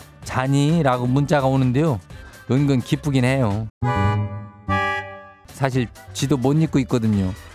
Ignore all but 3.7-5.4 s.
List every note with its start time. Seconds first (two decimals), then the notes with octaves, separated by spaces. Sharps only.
3.83 B2 G#4 B4 D5
3.96 G2
4.04 G#2
4.68 G2 G4 D5 G#5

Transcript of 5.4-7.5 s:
사실 지도 못 읽고 있거든요.